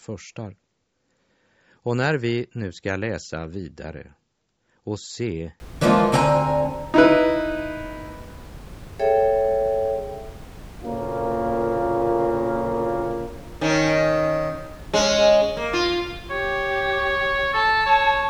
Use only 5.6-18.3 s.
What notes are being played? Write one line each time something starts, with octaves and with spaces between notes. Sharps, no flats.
E3 F3 G#3 A#3 B3 F4
D2 D3 C4 G#5 A#5
D#4 E4 B4
G#4 A4 C#5 E5 G5
D2 A#2 C#3 A#3 F4
D#3 C#4
G#3 C#4
A#3
F4
G4 C#5
A4 A5
C#5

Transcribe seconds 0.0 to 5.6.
förstar. Och när vi nu ska läsa vidare och se